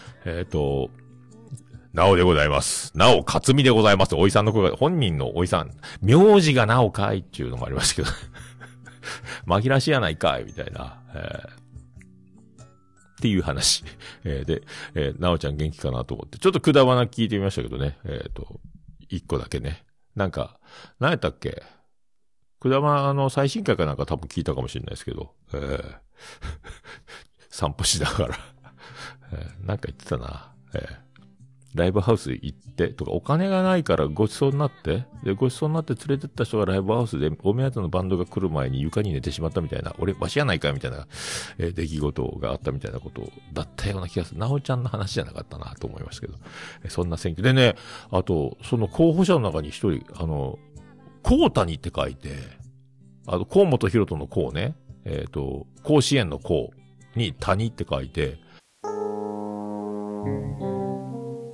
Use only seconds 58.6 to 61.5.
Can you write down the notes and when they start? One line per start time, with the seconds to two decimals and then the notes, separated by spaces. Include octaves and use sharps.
58.84 G#2 G#4 A4
60.23 G#1 C#3
60.60 C3 G3 C4
61.12 A#3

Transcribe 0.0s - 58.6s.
えっ、ー、と、なおでございます。なお、かつみでございます。おいさんの声が、本人のおいさん、名字がなおかいっていうのもありましたけど紛らしやないかい、みたいな。えー、っていう話。えー、で、えー、なおちゃん元気かなと思って、ちょっとくだばな聞いてみましたけどね。えっ、ー、と、一個だけね。なんか、何やったっけ？くだばの最新回かなんか多分聞いたかもしれないですけど、えー、散歩しながら。えー、なんか言ってたな。えー。ライブハウス行ってとか、お金がないからごちそうになって、で、ごちそうになって連れてった人がライブハウスで、お目当てのバンドが来る前に床に寝てしまったみたいな、俺、わしやないかみたいな、えー、出来事があったみたいなことだったような気がする。なおちゃんの話じゃなかったなと思いますけど。えー、そんな選挙でね、あと、その候補者の中に一人、あの、コウタニって書いて、あの、河本博人のこうね、えっ、ー、と、甲子園のこうに谷って書いて、